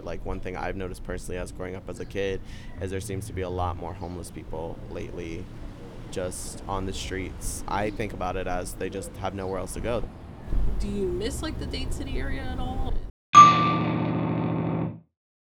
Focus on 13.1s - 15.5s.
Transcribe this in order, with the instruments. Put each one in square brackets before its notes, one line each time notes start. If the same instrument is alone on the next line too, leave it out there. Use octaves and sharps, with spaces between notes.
[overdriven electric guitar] E2 A#2 [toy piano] D6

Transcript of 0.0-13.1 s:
Like one thing I've noticed personally as growing up as a kid is there seems to be a lot more homeless people lately just on the streets. I think about it as they just have nowhere else to go. Do you miss like the Dade City area at all?